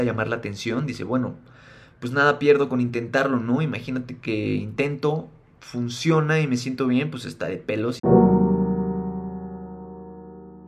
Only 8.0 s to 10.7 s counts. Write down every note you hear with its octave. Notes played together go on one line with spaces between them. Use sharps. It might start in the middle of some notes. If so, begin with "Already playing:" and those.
D#2 C3 F#3 G3 F#4 A#4